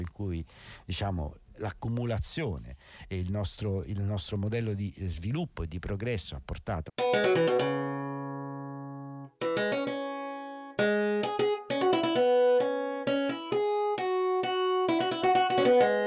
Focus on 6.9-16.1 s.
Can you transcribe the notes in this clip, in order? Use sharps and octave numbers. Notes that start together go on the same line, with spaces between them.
B3
G#3
F#3
E3
B2
C#3
E3
G#3
C#4
C#4
G#3
G#4
G#4
C#4
F#4
E4
E4
B3
C#4
C#4
E4
G#4
F#4
F#4
E4
F#4
E4
F#4
F#4
F#4
C#4
B3
G#3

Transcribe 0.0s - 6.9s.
in cui diciamo l'accumulazione e il nostro, il nostro, modello di sviluppo e di progresso ha portato